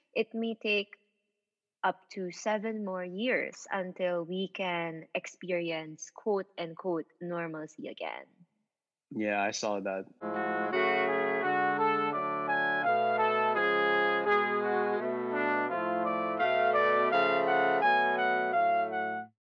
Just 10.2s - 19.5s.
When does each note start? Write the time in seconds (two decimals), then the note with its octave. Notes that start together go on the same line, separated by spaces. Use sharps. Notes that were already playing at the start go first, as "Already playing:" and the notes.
Already playing: A2 F3 G#3
10.35 F#4
10.71 C#3 F#3 A3 F#4
11.06 G#4
11.41 D3 G#3 F#4
11.77 A4
12.12 D3 F#3 A3 D5
12.48 G#5
12.83 B2 A3 F5
13.19 A4
13.54 C#3 F3 G#3 G#4
14.26 B2 G#3 G#4
14.62 F#4
14.97 B2 A3
15.33 D4
15.68 A2 F3 A3 F4
16.03 D5
16.39 B2 A3 F5
16.74 D5
17.10 C#3 F3 A3 F5
17.45 F#5
17.81 B2 F#3 A3 G#5
18.17 F#5
18.52 A2 F#3 A3 F5
18.88 F#5